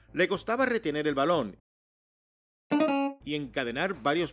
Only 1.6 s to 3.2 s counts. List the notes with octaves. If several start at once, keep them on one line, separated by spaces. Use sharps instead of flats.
D4
D#4
C#4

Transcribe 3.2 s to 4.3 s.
y encadenar varios